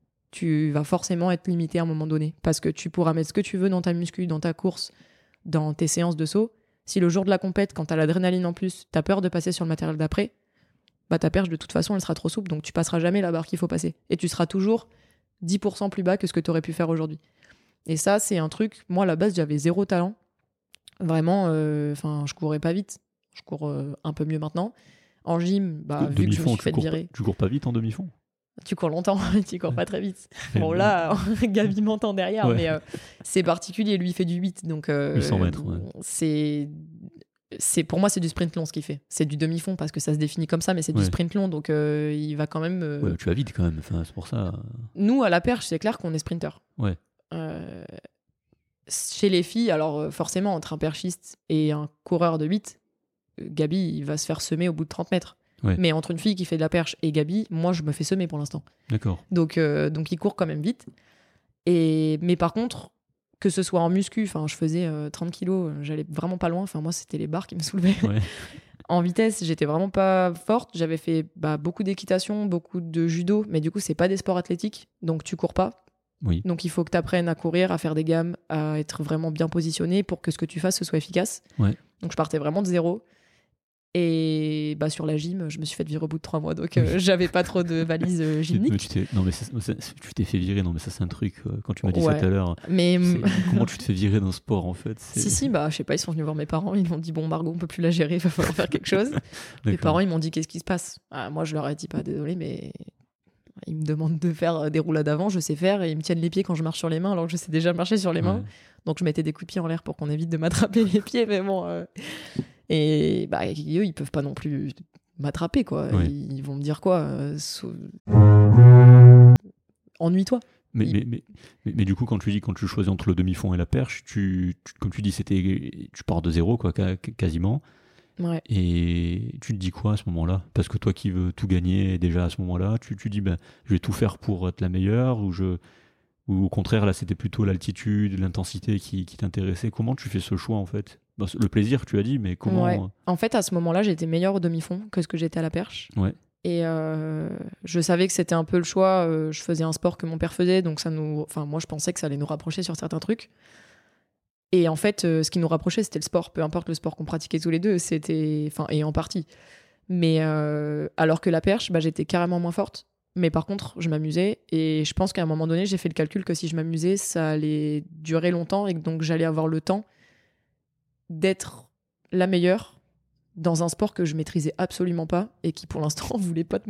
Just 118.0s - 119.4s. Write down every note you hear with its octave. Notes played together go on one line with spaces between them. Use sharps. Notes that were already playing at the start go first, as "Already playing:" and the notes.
G#2
B2